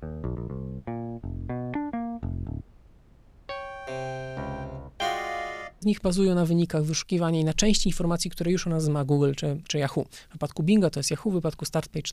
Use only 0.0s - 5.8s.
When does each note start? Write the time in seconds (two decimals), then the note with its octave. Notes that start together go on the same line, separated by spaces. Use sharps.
0.02 D#2
0.24 B1
0.37 A#1
0.50 C2
0.87 A#2
1.24 F1
1.49 B2
1.75 D4
1.93 A#3
2.23 F1
2.47 D1
3.49 C#5 G5
3.87 C3
4.37 C#2
5.00 G#3 F4 F#4 D5 D#5 F5 G5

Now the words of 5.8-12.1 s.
z nich bazują na wynikach wyszukiwania i na części informacji, które już u nas ma Google czy, czy Yahoo. W przypadku Binga to jest Yahoo, w przypadku StartPage